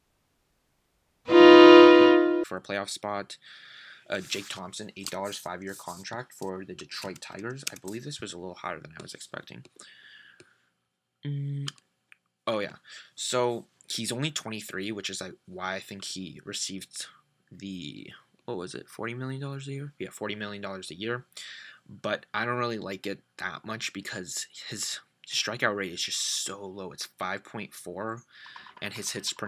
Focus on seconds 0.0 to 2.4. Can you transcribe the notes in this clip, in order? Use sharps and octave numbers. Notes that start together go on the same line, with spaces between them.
D#4 F4 B4